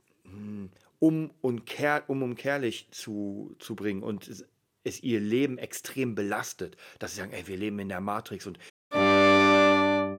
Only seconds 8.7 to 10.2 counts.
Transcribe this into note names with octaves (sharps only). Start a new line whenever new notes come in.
G2 D4 D5